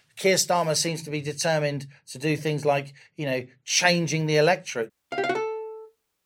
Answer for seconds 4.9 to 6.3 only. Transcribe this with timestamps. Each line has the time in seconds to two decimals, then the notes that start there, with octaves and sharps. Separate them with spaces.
5.12 F5
5.18 G4
5.24 F5
5.29 F#4
5.35 A4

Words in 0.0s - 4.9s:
Keir Starmer seems to be determined to do things like, you know, changing the electorate,